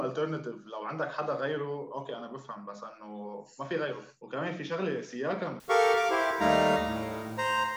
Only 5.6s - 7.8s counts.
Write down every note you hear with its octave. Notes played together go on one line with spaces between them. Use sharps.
G4 A4 A#4 F5 C#6
F5 D6
E4 G4 C5
D#2 G3 A3 D#4 F5 A#5
A2
C5 A#5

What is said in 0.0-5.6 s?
alternative لو عندك حدا غيره okay أنا بفهم بس إنه ما في غيره. وكمان في شغلة سياكم